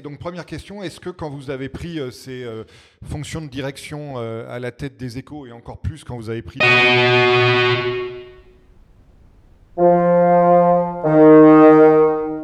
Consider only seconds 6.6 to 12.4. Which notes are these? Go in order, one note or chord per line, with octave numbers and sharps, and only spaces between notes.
F#4 D#5
F3
D#3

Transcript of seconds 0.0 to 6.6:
Et donc première question, est-ce que quand vous avez pris euh, ces fonctions de direction à la tête des échos, et encore plus quand vous avez pris